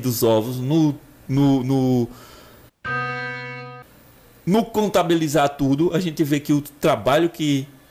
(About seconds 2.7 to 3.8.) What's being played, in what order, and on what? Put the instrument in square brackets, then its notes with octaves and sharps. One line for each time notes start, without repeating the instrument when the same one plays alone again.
[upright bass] C3 [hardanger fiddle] B3 [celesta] D#6 G6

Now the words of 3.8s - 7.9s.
no contabilizar tudo, a gente vê que o trabalho que